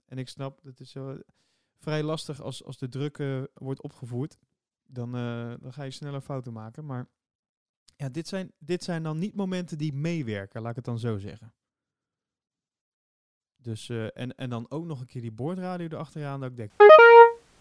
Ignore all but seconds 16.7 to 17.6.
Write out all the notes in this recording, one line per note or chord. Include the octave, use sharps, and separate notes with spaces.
G#4
D#5
A#4